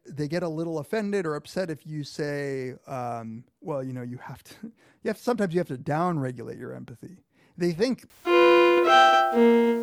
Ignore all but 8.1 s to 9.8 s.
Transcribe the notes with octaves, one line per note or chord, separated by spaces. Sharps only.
F4 B4
E5 G5
A#3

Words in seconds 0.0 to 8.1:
they get a little offended or upset if you say, um, "Well, you know, you have to. You have sometimes you have to down regulate your empathy." They think